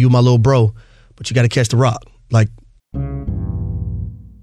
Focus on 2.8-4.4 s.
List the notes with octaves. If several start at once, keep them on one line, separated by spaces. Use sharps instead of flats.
C2 C#3
A#1 E2 G2